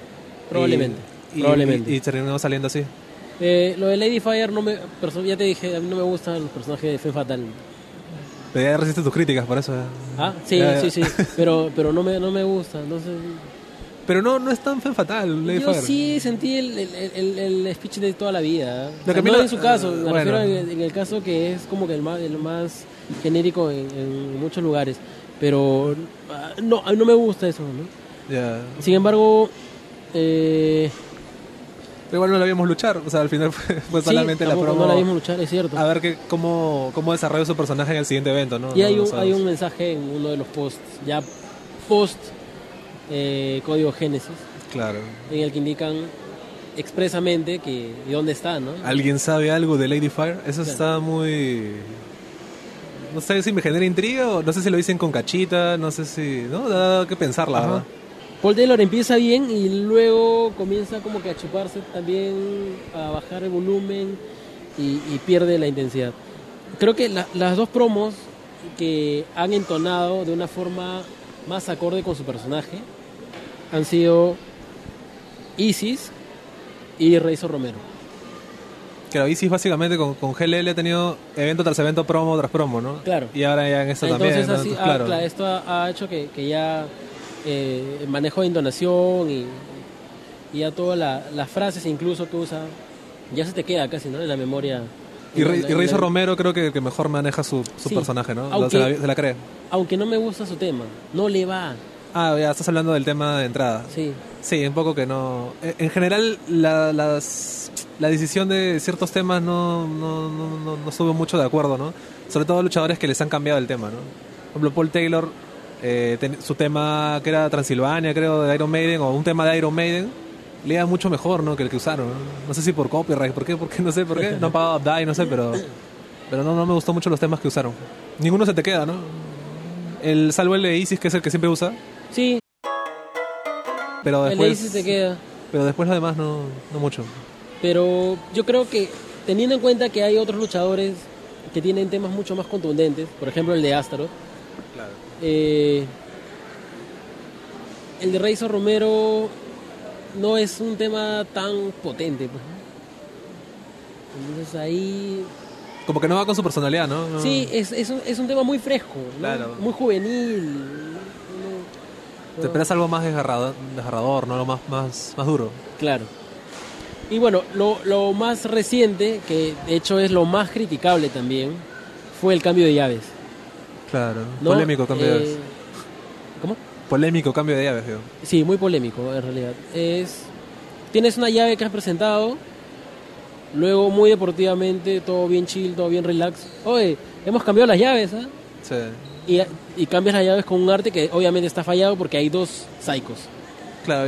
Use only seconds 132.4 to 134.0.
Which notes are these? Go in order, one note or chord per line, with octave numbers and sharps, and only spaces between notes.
E4 G#4 C#5
D#3
B4 E5 F5 A5
D4 D#5
F#3 B3 C4 E4
C#4 F5